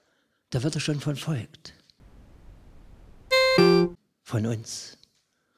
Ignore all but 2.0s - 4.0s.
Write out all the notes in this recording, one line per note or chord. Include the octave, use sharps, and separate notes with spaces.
C5
F3 G4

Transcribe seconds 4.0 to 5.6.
Von uns.